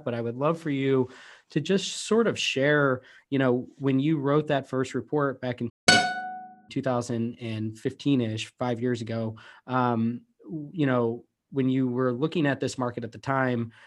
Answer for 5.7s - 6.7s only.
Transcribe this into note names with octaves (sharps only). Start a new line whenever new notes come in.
F#5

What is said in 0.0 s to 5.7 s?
But I would love for you to just sort of share, you know, when you wrote that first report back in